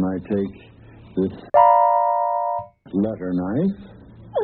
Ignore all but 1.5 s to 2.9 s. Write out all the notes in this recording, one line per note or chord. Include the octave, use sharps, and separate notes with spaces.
D5 F5 A#5 B5